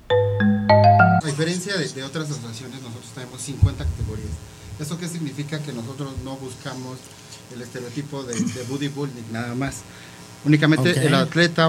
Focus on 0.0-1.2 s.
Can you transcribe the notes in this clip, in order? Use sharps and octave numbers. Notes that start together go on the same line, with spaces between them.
G#2 B4
G#3
G#2 D#5
F5
F3 F#5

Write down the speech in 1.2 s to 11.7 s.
A diferencia de, de otras asociaciones, nosotros tenemos 50 categorías. ¿Eso qué significa? Que nosotros no buscamos el estereotipo de, de bodybuilding nada más. Únicamente Ok. el atleta